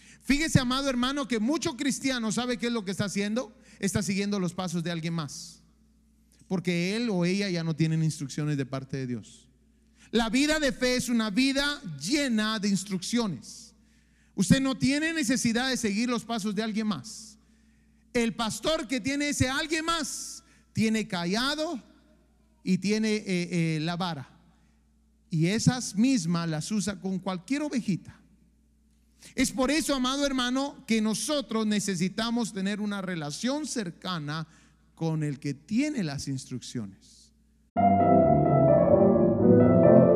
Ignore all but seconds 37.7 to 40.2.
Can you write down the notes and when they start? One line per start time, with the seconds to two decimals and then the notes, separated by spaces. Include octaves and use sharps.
37.76 G2 F5
37.99 E3 G3 C4 E5
38.22 D2 F5
38.45 C#3 E3 E5
38.68 A#1 D5
38.78 C#5
38.88 A#2 G3 D5
39.14 A1
39.38 A2 F#3 B3
39.60 F2 E5
39.83 C3 F3 A3 D5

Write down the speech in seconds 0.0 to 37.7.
Fíjese, amado hermano, que mucho cristiano sabe qué es lo que está haciendo. Está siguiendo los pasos de alguien más. Porque él o ella ya no tienen instrucciones de parte de Dios. La vida de fe es una vida llena de instrucciones. Usted no tiene necesidad de seguir los pasos de alguien más. El pastor que tiene ese alguien más tiene callado y tiene eh, eh, la vara. Y esas mismas las usa con cualquier ovejita. Es por eso, amado hermano, que nosotros necesitamos tener una relación cercana con el que tiene las instrucciones.